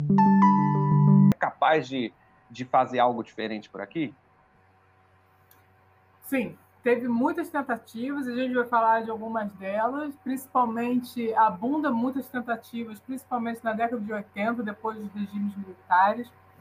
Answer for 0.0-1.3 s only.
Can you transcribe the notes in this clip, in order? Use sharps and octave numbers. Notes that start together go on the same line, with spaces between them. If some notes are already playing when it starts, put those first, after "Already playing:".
Already playing: D3
G3
A5
G3
D3 B5
D3
G3
D3
G3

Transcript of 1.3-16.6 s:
capaz de, de fazer algo diferente por aqui? Sim, teve muitas tentativas, a gente vai falar de algumas delas, principalmente abunda muitas tentativas, principalmente na década de 80, depois dos regimes militares.